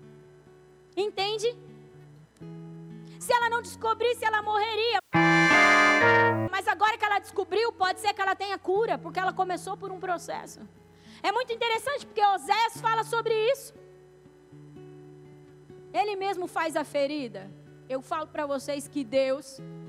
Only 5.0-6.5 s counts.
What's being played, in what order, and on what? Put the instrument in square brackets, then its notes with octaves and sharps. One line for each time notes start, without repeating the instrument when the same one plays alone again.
[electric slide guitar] E3 [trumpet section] G3 C5 D5
[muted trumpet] G#3 [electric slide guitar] D4 F#4 F5
[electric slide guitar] A2 C#5 D#5 [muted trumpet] A#4